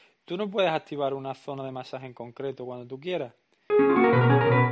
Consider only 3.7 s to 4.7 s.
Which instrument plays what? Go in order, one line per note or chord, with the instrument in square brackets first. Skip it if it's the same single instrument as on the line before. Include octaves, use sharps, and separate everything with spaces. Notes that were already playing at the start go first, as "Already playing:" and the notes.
Already playing: [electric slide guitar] G#4
C#4
F4
A#3 F#4
A#4
B2 B4
A#4
C#4 G#4
A#4
B2
B4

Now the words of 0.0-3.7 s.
Tú no puedes activar una zona de masaje en concreto cuando tú quieras.